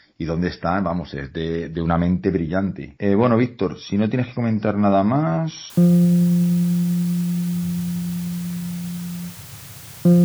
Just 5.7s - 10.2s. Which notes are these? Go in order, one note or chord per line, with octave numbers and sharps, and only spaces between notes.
F3
F3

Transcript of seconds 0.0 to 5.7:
y dónde están, vamos, es de, una mente brillante. Eh, bueno, Víctor, si no tienes que comentar nada más,